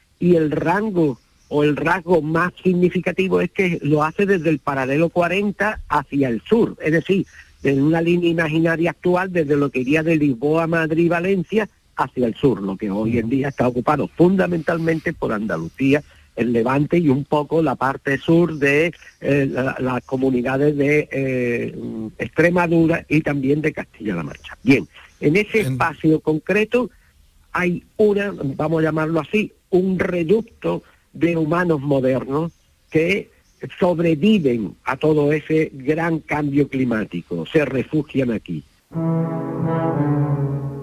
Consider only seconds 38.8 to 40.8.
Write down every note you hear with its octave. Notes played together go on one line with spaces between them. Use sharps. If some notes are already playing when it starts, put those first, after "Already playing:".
D#2 C#3 E3
E3
D3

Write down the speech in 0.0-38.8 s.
y el rango o el rasgo más significativo es que lo hace desde el paralelo 40 hacia el sur, es decir, en una línea imaginaria actual desde lo que iría de Lisboa, Madrid, Valencia hacia el sur, lo que hoy en día está ocupado fundamentalmente por Andalucía, el Levante y un poco la parte sur de eh, las comunidades de eh, Extremadura y también de Castilla-La Mancha. Bien, en ese espacio concreto hay una, vamos a llamarlo así, un reducto de humanos modernos que sobreviven a todo ese gran cambio climático, se refugian aquí.